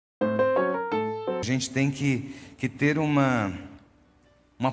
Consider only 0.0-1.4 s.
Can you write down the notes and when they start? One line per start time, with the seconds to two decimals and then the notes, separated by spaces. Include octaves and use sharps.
0.21 A2 C4 C5
0.39 C4 C5
0.56 F#3 C4 C#4 C#5
0.74 A#4
0.92 A2 A4 A5
1.27 F#3 C4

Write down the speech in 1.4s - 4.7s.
gente tem que, que ter uma, uma